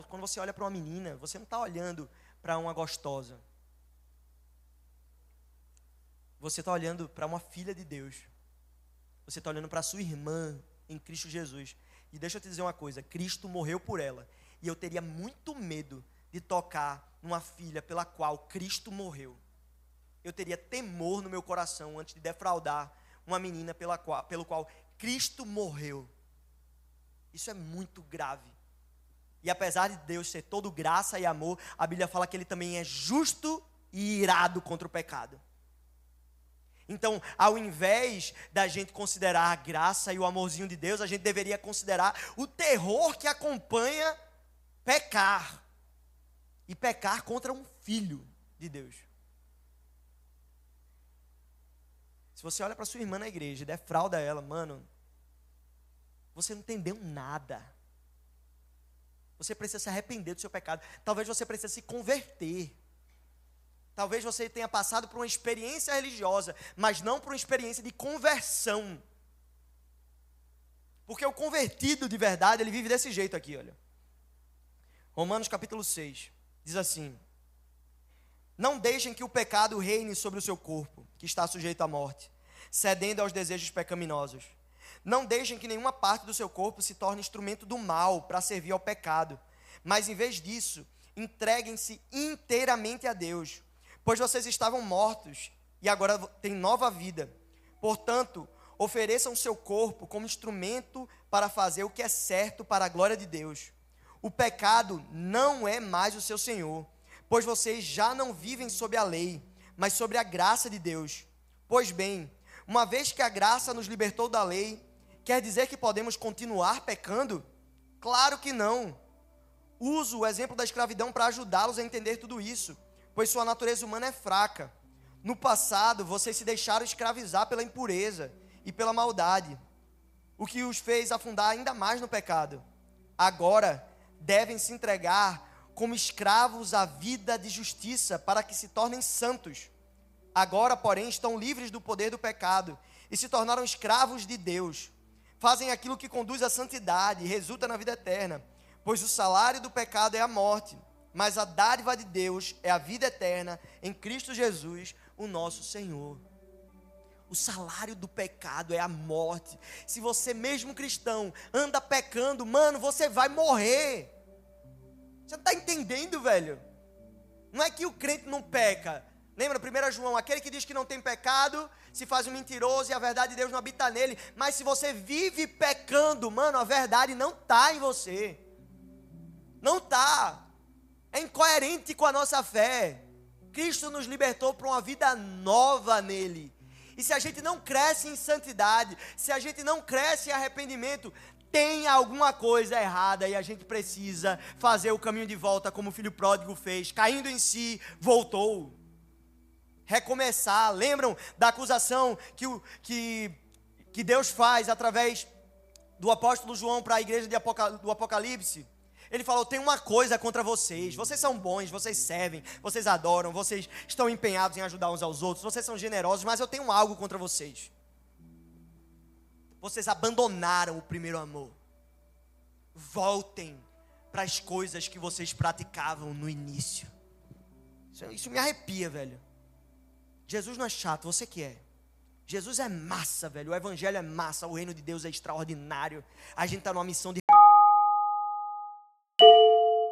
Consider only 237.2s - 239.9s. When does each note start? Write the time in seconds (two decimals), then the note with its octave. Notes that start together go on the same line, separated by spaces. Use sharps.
237.29 G#5 D#6
239.19 A4 F5 F#7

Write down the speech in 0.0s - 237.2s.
quando você olha para uma menina, você não está olhando para uma gostosa. Você está olhando para uma filha de Deus. Você está olhando para sua irmã em Cristo Jesus. E deixa eu te dizer uma coisa: Cristo morreu por ela. E eu teria muito medo de tocar numa filha pela qual Cristo morreu. Eu teria temor no meu coração antes de defraudar uma menina pela qual, pelo qual Cristo morreu. Isso é muito grave. E apesar de Deus ser todo graça e amor, a Bíblia fala que ele também é justo e irado contra o pecado. Então, ao invés da gente considerar a graça e o amorzinho de Deus, a gente deveria considerar o terror que acompanha pecar e pecar contra um filho de Deus. Se você olha para sua irmã na igreja e defrauda ela, mano, você não entendeu nada. Você precisa se arrepender do seu pecado. Talvez você precise se converter. Talvez você tenha passado por uma experiência religiosa, mas não por uma experiência de conversão. Porque o convertido de verdade, ele vive desse jeito aqui, olha. Romanos capítulo 6 diz assim: Não deixem que o pecado reine sobre o seu corpo, que está sujeito à morte, cedendo aos desejos pecaminosos. Não deixem que nenhuma parte do seu corpo se torne instrumento do mal para servir ao pecado, mas em vez disso, entreguem-se inteiramente a Deus, pois vocês estavam mortos e agora têm nova vida. Portanto, ofereçam seu corpo como instrumento para fazer o que é certo para a glória de Deus. O pecado não é mais o seu senhor, pois vocês já não vivem sob a lei, mas sobre a graça de Deus. Pois bem, uma vez que a graça nos libertou da lei, quer dizer que podemos continuar pecando? Claro que não. Uso o exemplo da escravidão para ajudá-los a entender tudo isso, pois sua natureza humana é fraca. No passado, vocês se deixaram escravizar pela impureza e pela maldade, o que os fez afundar ainda mais no pecado. Agora, devem se entregar como escravos à vida de justiça para que se tornem santos. Agora, porém, estão livres do poder do pecado e se tornaram escravos de Deus. Fazem aquilo que conduz à santidade e resulta na vida eterna, pois o salário do pecado é a morte, mas a dádiva de Deus é a vida eterna em Cristo Jesus, o nosso Senhor. O salário do pecado é a morte. Se você, mesmo cristão, anda pecando, mano, você vai morrer. Você não está entendendo, velho? Não é que o crente não peca. Lembra, 1 João, aquele que diz que não tem pecado, se faz um mentiroso e a verdade de Deus não habita nele. Mas se você vive pecando, mano, a verdade não está em você. Não está. É incoerente com a nossa fé. Cristo nos libertou para uma vida nova nele. E se a gente não cresce em santidade, se a gente não cresce em arrependimento, tem alguma coisa errada e a gente precisa fazer o caminho de volta como o filho pródigo fez, caindo em si, voltou. Recomeçar. Lembram da acusação que, que, que Deus faz através do apóstolo João para a igreja do Apocalipse? Ele falou: tem uma coisa contra vocês. Vocês são bons, vocês servem, vocês adoram, vocês estão empenhados em ajudar uns aos outros, vocês são generosos, mas eu tenho algo contra vocês. Vocês abandonaram o primeiro amor. Voltem para as coisas que vocês praticavam no início. Isso, isso me arrepia, velho. Jesus não é chato, você que é. Jesus é massa, velho. O evangelho é massa. O reino de Deus é extraordinário. A gente está numa missão de